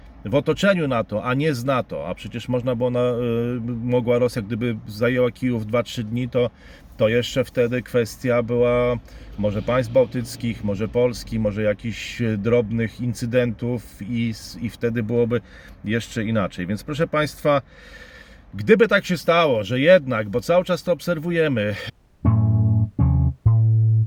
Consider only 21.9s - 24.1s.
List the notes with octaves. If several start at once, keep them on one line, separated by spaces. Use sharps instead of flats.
F#2 A2 A3 C#4
D#2 C3 F3 C#4
A2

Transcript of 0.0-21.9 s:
w otoczeniu NATO, a nie z NATO, a przecież można było, na, y, mogła Rosja, gdyby zajęła Kijów 2-3 dni, to, to jeszcze wtedy kwestia była może państw bałtyckich, może Polski, może jakichś e, drobnych incydentów i, i wtedy byłoby jeszcze inaczej. Więc proszę Państwa, Gdyby tak się stało, że jednak, bo cały czas to obserwujemy,